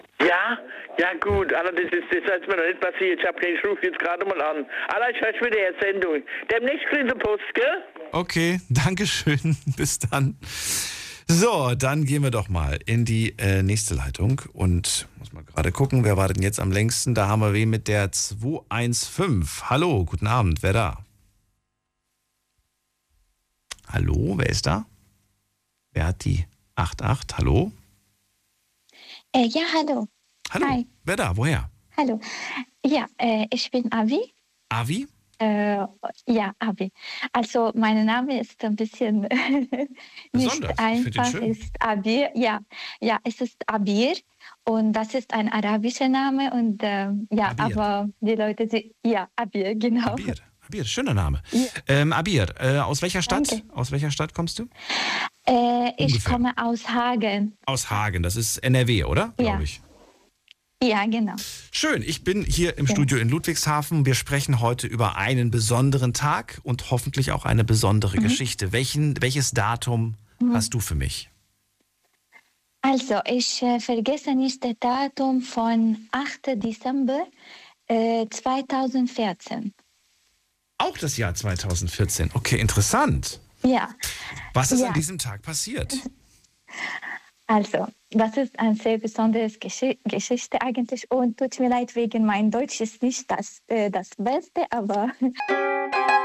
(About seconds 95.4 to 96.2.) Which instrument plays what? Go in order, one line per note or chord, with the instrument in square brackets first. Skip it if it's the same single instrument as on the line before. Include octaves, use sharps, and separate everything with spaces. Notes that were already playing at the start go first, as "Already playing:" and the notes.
Already playing: [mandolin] G#5
C#4 G4
C4 G4 G#5
G#5